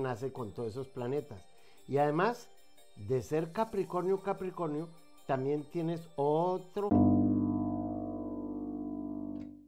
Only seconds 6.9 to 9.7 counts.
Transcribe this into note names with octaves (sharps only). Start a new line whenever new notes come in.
G1 D#4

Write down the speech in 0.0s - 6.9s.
nace con todos esos planetas. Y además de ser Capricornio, Capricornio, también tienes otro